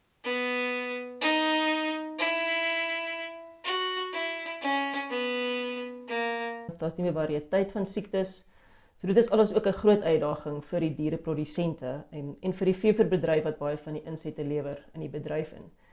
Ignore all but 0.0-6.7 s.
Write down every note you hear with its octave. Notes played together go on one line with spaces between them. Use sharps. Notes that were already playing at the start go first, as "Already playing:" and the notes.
B3
D#4
E4
F#4
E4
C#4
B3
A#3